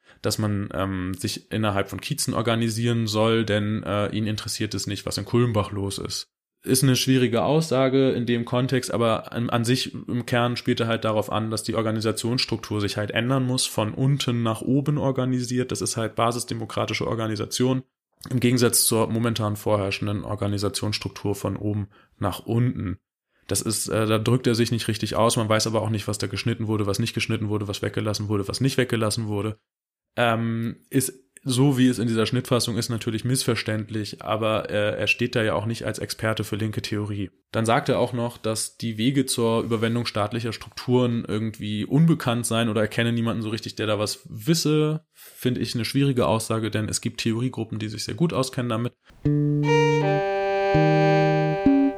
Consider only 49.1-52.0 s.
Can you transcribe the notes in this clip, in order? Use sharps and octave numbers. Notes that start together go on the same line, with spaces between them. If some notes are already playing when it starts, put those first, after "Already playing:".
D3
A#4
G3
D#3
C#4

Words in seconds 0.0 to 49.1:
dass man ähm, sich innerhalb von Kiezen organisieren soll, denn äh, ihn interessiert es nicht, was in Kulmbach los ist. Ist eine schwierige Aussage in dem Kontext, aber an, an sich im Kern spielt er halt darauf an, dass die Organisationsstruktur sich halt ändern muss, von unten nach oben organisiert. Das ist halt basisdemokratische Organisation im Gegensatz zur momentan vorherrschenden Organisationsstruktur von oben nach unten. Das ist, äh, da drückt er sich nicht richtig aus. Man weiß aber auch nicht, was da geschnitten wurde, was nicht geschnitten wurde, was weggelassen wurde, was nicht weggelassen wurde. Ähm, ist so wie es in dieser Schnittfassung ist, natürlich missverständlich, aber äh, er steht da ja auch nicht als Experte für linke Theorie. Dann sagt er auch noch, dass die Wege zur Überwindung staatlicher Strukturen irgendwie unbekannt seien oder er kenne niemanden so richtig, der da was wisse. Finde ich eine schwierige Aussage, denn es gibt Theoriegruppen, die sich sehr gut auskennen damit,